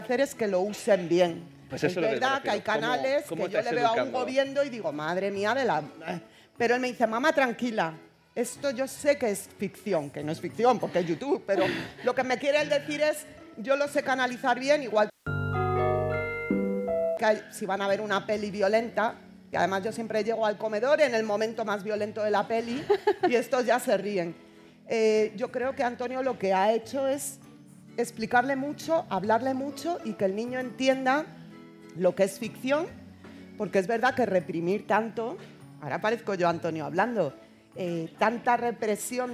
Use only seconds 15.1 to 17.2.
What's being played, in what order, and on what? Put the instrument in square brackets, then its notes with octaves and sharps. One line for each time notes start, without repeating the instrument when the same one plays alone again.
[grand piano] G1 [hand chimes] F6
[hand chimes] F#4 F#5 D#6
G#4 A#4 D#5
A#4 F6 C7
[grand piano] G3 [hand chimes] B4
[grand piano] E5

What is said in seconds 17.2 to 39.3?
que si van a ver una peli violenta, y además yo siempre llego al comedor en el momento más violento de la peli y estos ya se ríen. Eh, yo creo que Antonio lo que ha hecho es explicarle mucho, hablarle mucho y que el niño entienda lo que es ficción, porque es verdad que reprimir tanto, ahora parezco yo Antonio hablando, eh, tanta represión